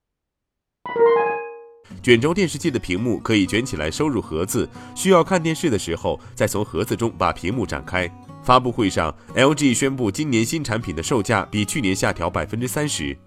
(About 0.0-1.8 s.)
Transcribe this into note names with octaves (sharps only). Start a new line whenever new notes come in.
B5
A#4
C6
G#5
G#5